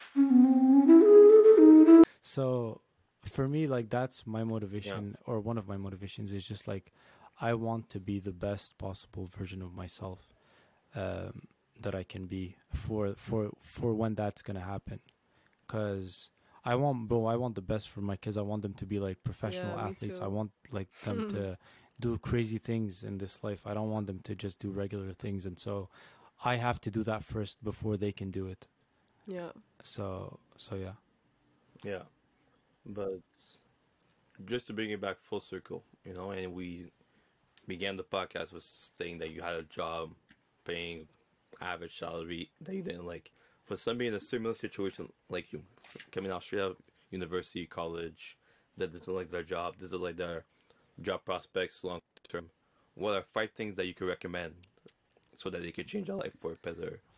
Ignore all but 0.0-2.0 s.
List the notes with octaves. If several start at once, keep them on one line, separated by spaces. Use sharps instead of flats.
C#4
B3
C4
C#4
E4
A4
G#4
A4
A4
D#4
E4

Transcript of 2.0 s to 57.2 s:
so for me like that's my motivation or one of my motivations is just like i want to be the best possible version of myself um, that i can be for for for when that's going to happen. Because I want, bro. I want the best for my kids. I want them to be like professional Yeah, athletes. too. I want like them to do crazy things in this life. I don't want them to just do regular things. And so, I have to do that first before they can do it. Yeah. So so yeah. Yeah, but just to bring it back full circle, you know, and we began the podcast with saying that you had a job paying average salary that you didn't like. For somebody in a similar situation like you, coming out straight out of university, college, that doesn't like their job, doesn't like their job prospects long term, what are five things that you could recommend so that they could change their life for a better,